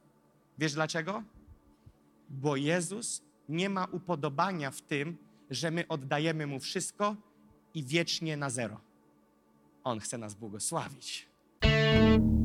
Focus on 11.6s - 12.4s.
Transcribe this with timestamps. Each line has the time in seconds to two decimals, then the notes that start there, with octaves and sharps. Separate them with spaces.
11.64 D3 A3
11.92 D1 D#2